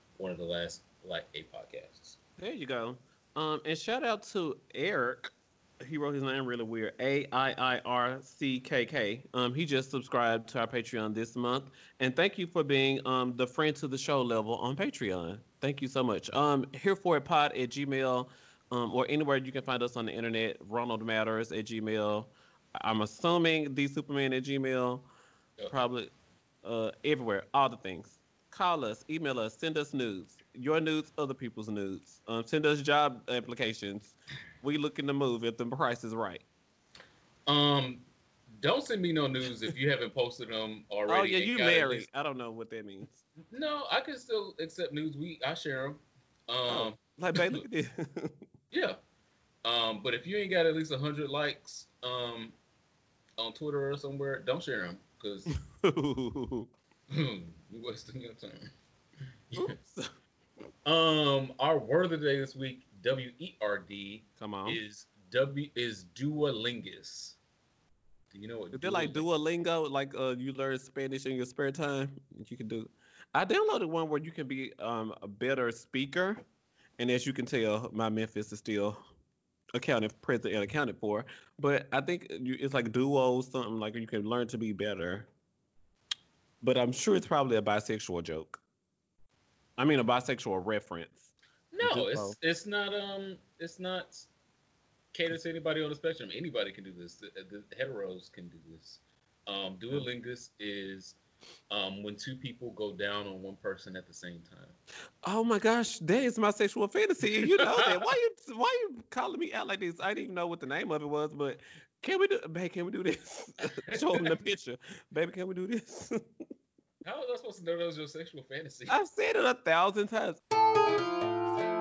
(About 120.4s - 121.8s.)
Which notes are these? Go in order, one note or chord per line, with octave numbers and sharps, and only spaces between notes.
A2 A4
G#4
F3 A3 E4
F4
A2
F3 A3 E4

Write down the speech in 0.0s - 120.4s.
one of the last Black A podcasts. There you go. Um, and shout out to Eric. He wrote his name really weird. A I I R C K K. Um, he just subscribed to our Patreon this month, and thank you for being um the friend to the show level on Patreon. Thank you so much. Um, here for it pod at Gmail, um, or anywhere you can find us on the internet. Ronald Matters at Gmail. I'm assuming the Superman at Gmail. Yep. Probably uh, everywhere, all the things. Call us, email us, send us nudes. Your nudes, other people's nudes. Um, send us job applications. We looking to move if the price is right. Um, don't send me no news if you haven't posted them already. oh yeah, you married. I don't know what that means. No, I can still accept news. We I share them. Um, oh, like babe, look at this. yeah. Um, but if you ain't got at least hundred likes, um, on Twitter or somewhere, don't share them because you're wasting your time. yes. Um, our word of the day this week, W E R D, Come on. is W is Duolingus. Do you know what? Is it like Duolingo? Like uh, you learn Spanish in your spare time? You can do. I downloaded one where you can be um a better speaker, and as you can tell, my Memphis is still accounted present and accounted for. But I think you, it's like duo something like you can learn to be better. But I'm sure it's probably a bisexual joke. I mean, a bisexual reference. No, it's it's not um it's not catered to anybody on the spectrum. Anybody can do this. The, the heteros can do this. Um, Duolingus is um, when two people go down on one person at the same time. Oh my gosh, that is my sexual fantasy. You know that. Why you why you calling me out like this? I didn't even know what the name of it was, but can we do babe, can we do this? Show them the picture. Baby, can we do this? How was I supposed to know that was your sexual fantasy? I've said it a thousand times.